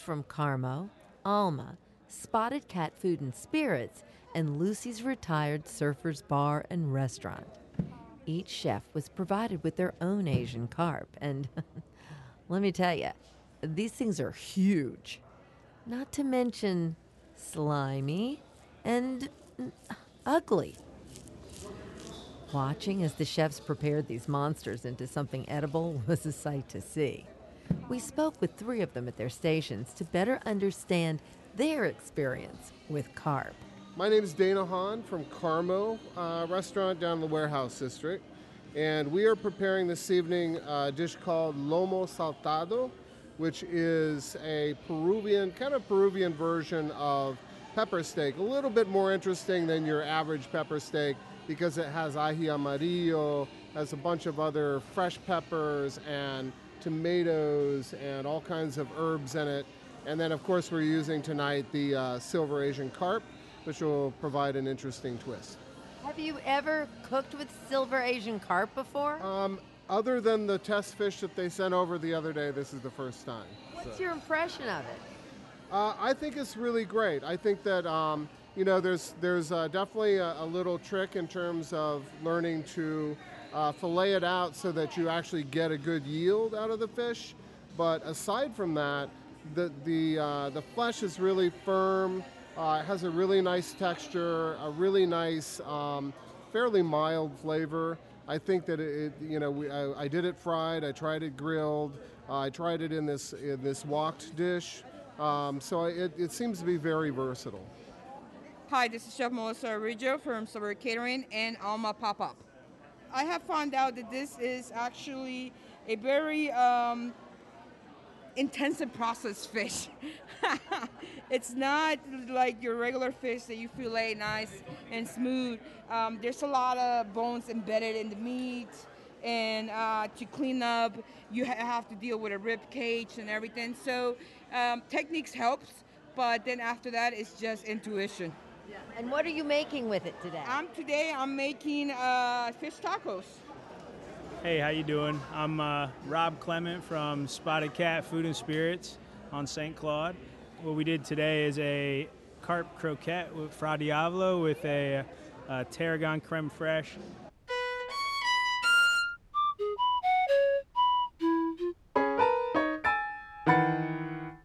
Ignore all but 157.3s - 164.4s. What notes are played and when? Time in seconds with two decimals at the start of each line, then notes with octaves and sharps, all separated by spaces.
157.48 B4
157.90 C#6
158.24 B5
158.63 F6
159.34 D6
159.59 G#4
159.78 B5
160.02 F#5
160.28 C#5
160.75 B5
161.20 E4
161.59 F4
161.96 C#4 G#4 B5
162.18 A#4 B4 A5 A#5
162.55 D#4 C#5
162.84 G#5 E6 A6 D7
163.46 D#3 E3 F#5 B5 A6 C#7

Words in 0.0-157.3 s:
from Carmo, Alma, Spotted Cat Food and Spirits, and Lucy's Retired Surfers Bar and Restaurant. Each chef was provided with their own Asian carp, and let me tell you, these things are huge. Not to mention slimy and ugly. Watching as the chefs prepared these monsters into something edible was a sight to see. We spoke with three of them at their stations to better understand their experience with carp. My name is Dana Honn from Carmo uh, restaurant down in the warehouse district. And we are preparing this evening a dish called Lomo Saltado, which is a Peruvian, kind of Peruvian version of pepper steak. A little bit more interesting than your average pepper steak because it has ají amarillo, has a bunch of other fresh peppers and tomatoes and all kinds of herbs in it. And then, of course, we're using tonight the uh, silver Asian carp, which will provide an interesting twist. Have you ever cooked with silver Asian carp before? Um, other than the test fish that they sent over the other day, this is the first time. What's So- your impression of it? Uh, I think it's really great. I think that um, you know there's there's uh, definitely a, a little trick in terms of learning to uh, fillet it out so that you actually get a good yield out of the fish. But aside from that, the the uh, the flesh is really firm. Uh, it has a really nice texture, a really nice, um, fairly mild flavor. I think that it, you know, we, I, I did it fried. I tried it grilled. Uh, I tried it in this in this woked dish. Um, so it, it seems to be very versatile. Hi, this is Chef Melissa Araujo from Silver Catering and Alma Pop Up. I have found out that this is actually a very um, intensive processed fish. it's not like your regular fish that you fillet nice and smooth. Um, there's a lot of bones embedded in the meat, and uh, to clean up, you ha- have to deal with a rib cage and everything. So um, techniques helps, but then after that, it's just intuition. And what are you making with it today? I'm today. I'm making uh, fish tacos. Hey, how you doing? I'm uh, Rob Clement from Spotted Cat Food and Spirits on St. Claude. What we did today is a carp croquette with Fra Diavolo with a, uh tarragon creme fraiche.